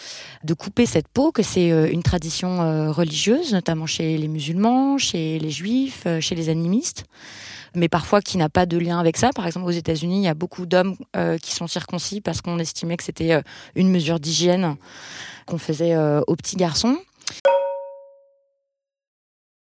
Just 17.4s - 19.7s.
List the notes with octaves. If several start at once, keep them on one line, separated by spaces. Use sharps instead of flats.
C#5 A#5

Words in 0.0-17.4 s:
de couper cette peau, que c'est euh, une tradition euh, religieuse, notamment chez les musulmans, chez les juifs, chez les animistes, mais parfois qui n'a pas de lien avec ça. Par exemple, aux États-Unis, il y a beaucoup d'hommes euh, qui sont circoncis parce qu'on estimait que c'était euh, une mesure d'hygiène qu'on faisait euh, aux petits garçons.